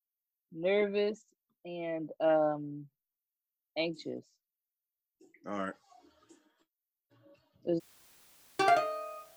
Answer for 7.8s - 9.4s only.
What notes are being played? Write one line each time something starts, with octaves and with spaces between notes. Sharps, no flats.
G4
F5
D#5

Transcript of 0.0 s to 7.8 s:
nervous, and um, anxious. All right. Is